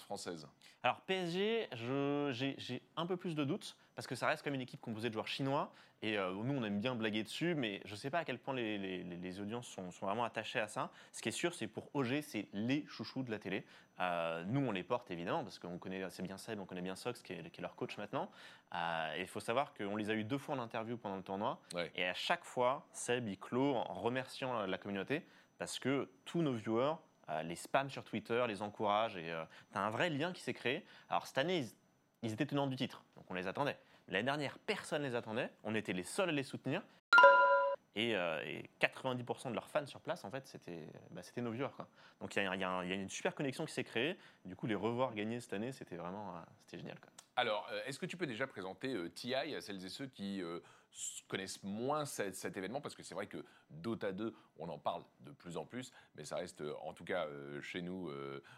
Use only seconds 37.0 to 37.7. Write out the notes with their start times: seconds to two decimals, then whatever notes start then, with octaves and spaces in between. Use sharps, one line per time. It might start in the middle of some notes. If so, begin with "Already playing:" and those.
37.13 F6
37.18 B5
37.23 C#5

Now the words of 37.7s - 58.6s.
Et, euh, et 90% de leurs fans sur place, en fait, c'était bah, nos viewers. Donc il y, y a une super connexion qui s'est créée. Du coup, les revoir gagner cette année, c'était vraiment euh, génial. Alors, euh, est-ce que tu peux déjà présenter euh, TI à celles et ceux qui euh, connaissent moins cet, cet événement Parce que c'est vrai que Dota 2, on en parle de plus en plus, mais ça reste, euh, en tout cas euh, chez nous, euh,